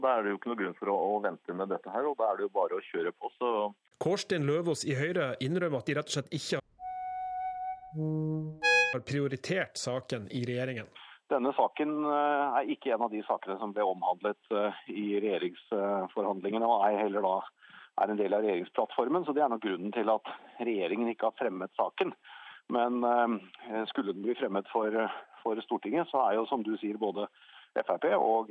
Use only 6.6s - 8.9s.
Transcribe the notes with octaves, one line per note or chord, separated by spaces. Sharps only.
F#5
D#3
B4 G#5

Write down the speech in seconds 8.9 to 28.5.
har prioritert saken i regjeringen. Denne saken eh, er ikke en av de sakene som ble omhandlet eh, i regjeringsforhandlingene, og ei heller da er en del av regjeringsplattformen. Så det er nok grunnen til at regjeringen ikke har fremmet saken. Men eh, skulle den bli fremmet for, for Stortinget, så er jo som du sier både Frp og